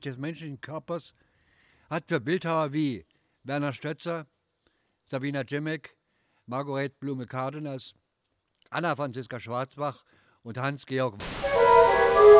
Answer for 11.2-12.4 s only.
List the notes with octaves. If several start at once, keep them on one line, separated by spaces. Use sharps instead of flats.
C#5 G5
A#4 B4 E5 B5
G4 B4 C#5
G#4 E5 D6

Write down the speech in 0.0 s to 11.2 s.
des menschlichen Körpers, hat für Bildhauer wie Werner Stötzer, Sabina Cimek, Margaret Blume-Cardenas, Anna Franziska Schwarzbach und Hans-Georg